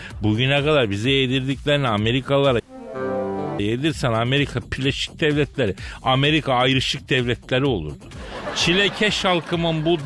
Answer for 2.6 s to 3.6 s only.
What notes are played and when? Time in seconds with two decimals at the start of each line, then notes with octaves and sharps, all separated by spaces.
2.67 C4
2.75 A#3
2.84 A3
2.93 G2 C3 G3
3.38 A2 D3 A3